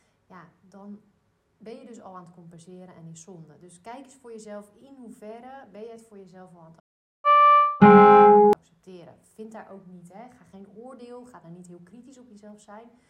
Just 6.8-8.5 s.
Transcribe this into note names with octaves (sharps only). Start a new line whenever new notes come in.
D5
G#3 C4